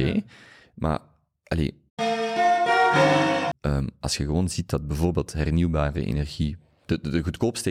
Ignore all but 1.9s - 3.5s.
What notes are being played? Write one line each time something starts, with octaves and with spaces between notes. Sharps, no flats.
A3
F4
F#4 A#4
G2 D3 C4